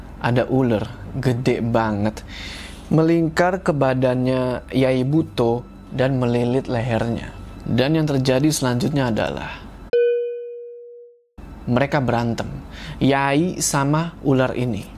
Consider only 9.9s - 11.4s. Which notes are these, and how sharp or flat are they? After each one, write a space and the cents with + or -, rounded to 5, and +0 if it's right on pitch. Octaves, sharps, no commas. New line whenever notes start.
A#4 +45